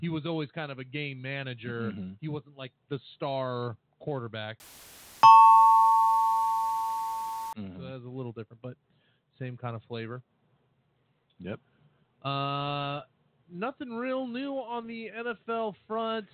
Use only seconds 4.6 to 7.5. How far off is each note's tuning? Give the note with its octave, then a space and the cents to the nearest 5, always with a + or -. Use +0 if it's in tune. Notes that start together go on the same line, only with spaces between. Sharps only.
A5 +35 C#6 -5